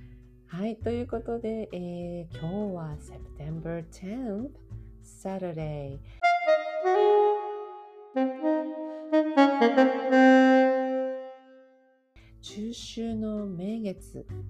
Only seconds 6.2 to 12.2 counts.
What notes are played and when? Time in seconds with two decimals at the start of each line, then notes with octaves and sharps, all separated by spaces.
6.23 F5
6.47 D#5
6.84 F#4
6.95 G#4
8.16 C4
8.40 D#4
9.12 D#4
9.37 C#4
9.61 A#3
9.77 C4
10.09 C4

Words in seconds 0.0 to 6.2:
はい、ということで、えー今日は September 10th, Saturday、